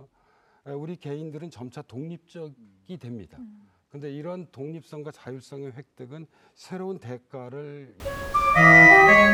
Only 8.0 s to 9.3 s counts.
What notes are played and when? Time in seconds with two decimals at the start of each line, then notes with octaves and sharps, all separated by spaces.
8.05 C#5
8.34 D6
8.55 E3 D#5 F5 B6
8.90 G4 G5
9.07 G#3 C#5 D#5